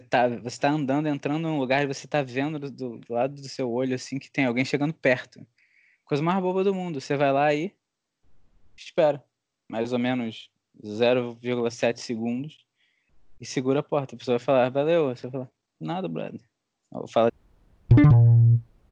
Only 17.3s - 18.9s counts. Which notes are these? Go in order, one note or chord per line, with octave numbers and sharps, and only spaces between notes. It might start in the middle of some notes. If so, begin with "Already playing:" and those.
A#2
D4
D3
A#2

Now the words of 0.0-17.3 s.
tá, você tá andando, entrando num lugar e você tá vendo do, do lado do seu olho, assim, que tem alguém chegando perto. Coisa mais boba do mundo. Você vai lá e espera. Mais ou menos 0,7 segundos e segura a porta. A pessoa vai falar, valeu. Você vai falar, nada, brother. Ou fala